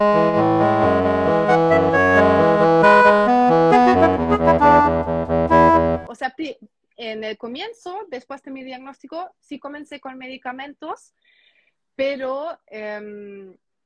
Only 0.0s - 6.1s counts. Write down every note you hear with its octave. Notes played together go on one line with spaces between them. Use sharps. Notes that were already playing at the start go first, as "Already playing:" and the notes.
Already playing: G#3
E3
A2
G#3
F#2
G#3
E3
E3 F#5
F#2 E5
F#2 C#5
G#3
E3
E3
G#3 B4
G#3
B3
E3
B3 G#4
F#4
F#2
E4
E2
G#4
E2
E4
E2 D4
E2
E2
E2
E2 E4
E2